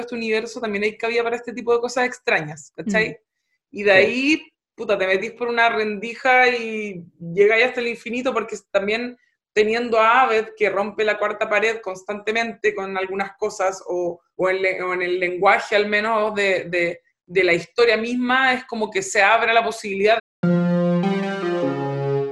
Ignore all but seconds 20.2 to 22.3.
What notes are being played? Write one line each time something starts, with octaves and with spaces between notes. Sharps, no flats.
F3
G3
G3
F3
C#3